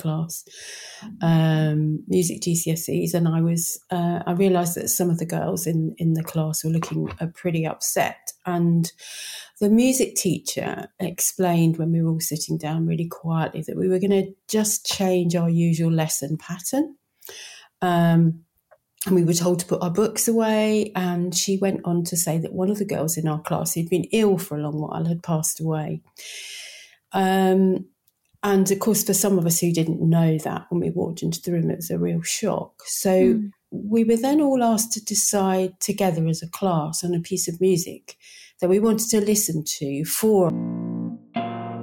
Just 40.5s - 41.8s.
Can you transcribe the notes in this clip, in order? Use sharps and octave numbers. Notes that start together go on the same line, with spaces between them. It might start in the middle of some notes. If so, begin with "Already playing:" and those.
Already playing: A#2 F3 A#3 D4
A#2 F#3 A#3 F5